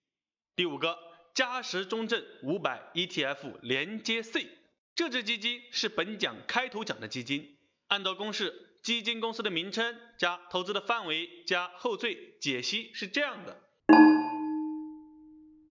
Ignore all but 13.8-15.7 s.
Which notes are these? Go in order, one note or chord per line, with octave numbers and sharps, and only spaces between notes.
D#4 A5